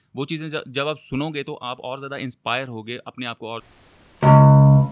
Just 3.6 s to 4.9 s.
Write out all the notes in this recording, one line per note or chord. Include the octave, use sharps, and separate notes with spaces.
C#2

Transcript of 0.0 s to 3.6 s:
वो चीज़ें जब आप सुनोगे तो आप और ज़्यादा इंस्पायर होगे अपने आप को और